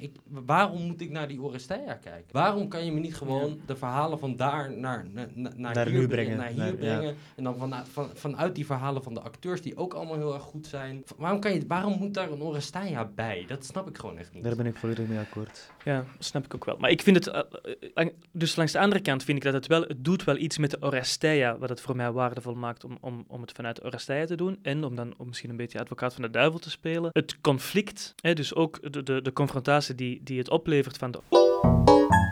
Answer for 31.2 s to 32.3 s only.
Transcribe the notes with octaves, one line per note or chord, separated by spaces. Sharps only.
F4 G4 B4 D5
G1 E2 A#2
D4 G#4 B4 C#5 G#5 A#5
F2 G#2 A5 G#6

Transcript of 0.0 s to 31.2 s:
Ik, waarom moet ik naar die Oresteia kijken? Waarom kan je me niet gewoon de verhalen van daar naar, naar, naar, hier nu brengen? brengen. Naar hier Naar- ja. brengen. En dan vanuit, van, vanuit die verhalen van de acteurs, die ook allemaal heel erg goed zijn. Waarom, kan je, waarom moet daar een Oresteia bij? Dat snap ik gewoon echt niet. Daar ben ik volledig mee akkoord. Ja, snap ik ook wel. Maar ik vind het... eh, eh, dus langs de andere kant vind ik dat het wel... Het doet wel iets met de Oresteia, wat het voor mij waardevol maakt om, om, om het vanuit Oresteia te doen. En om dan om misschien een beetje advocaat van de duivel te spelen. Het conflict, hè, dus ook de, de, de confrontatie die, die het oplevert van de